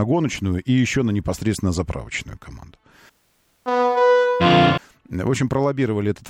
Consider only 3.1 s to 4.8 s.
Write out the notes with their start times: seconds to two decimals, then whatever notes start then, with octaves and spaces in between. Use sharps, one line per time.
3.66 B3
3.96 B4
4.41 F2 D3 F4